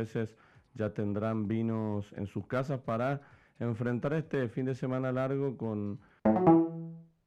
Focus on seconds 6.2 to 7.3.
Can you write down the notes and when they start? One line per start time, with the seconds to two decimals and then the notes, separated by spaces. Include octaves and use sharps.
6.25 A2
6.36 F#3
6.47 E3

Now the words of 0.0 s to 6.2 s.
veces ya tendrán vinos en sus casas para enfrentar este fin de semana largo con,